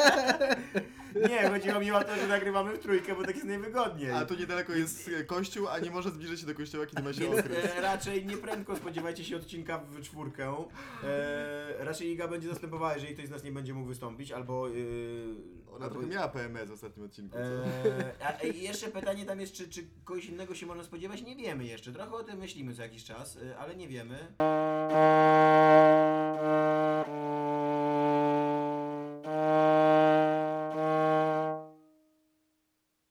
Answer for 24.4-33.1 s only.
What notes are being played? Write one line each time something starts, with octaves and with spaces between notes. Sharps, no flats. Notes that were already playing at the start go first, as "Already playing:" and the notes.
Already playing: D#3
D#3
D#3
D3
D#3
D#3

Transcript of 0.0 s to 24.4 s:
Nie, chodziło mi o to, że nagrywamy w trójkę, bo tak jest najwygodniej. A tu niedaleko jest kościół, a nie może zbliżyć się do kościoła, kiedy ma się Więc okres. e, raczej nieprędko spodziewajcie się odcinka w czwórkę. E, raczej Iga będzie zastępowała, jeżeli ktoś z nas nie będzie mógł wystąpić, albo... E, Ona albo- trochę miała PMS w ostatnim odcinku. co? Eee, a jeszcze pytanie tam jest, czy, czy kogoś innego się można spodziewać? Nie wiemy jeszcze. Trochę o tym myślimy co jakiś czas, e, ale nie wiemy.